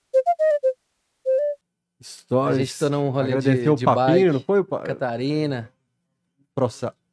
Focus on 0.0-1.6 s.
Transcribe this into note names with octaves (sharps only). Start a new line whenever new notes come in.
C5
F5
D#5
D5
C5
C5
D5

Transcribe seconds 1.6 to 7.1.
Stories. A gente tá num rolê de- Agradecer o de papinho, bike. não foi? o pa- Catarina. Proça...